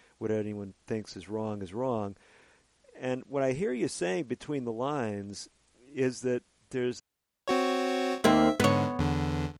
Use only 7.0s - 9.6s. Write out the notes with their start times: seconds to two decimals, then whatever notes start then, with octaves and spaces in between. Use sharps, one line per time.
7.48 C4 F#4 C#5
8.24 D#2 A#3 C4 E5
8.60 G#2 D3 B3 C#5
8.99 E2 D3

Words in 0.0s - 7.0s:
what anyone thinks is wrong is wrong. And what I hear you saying between the lines is that there's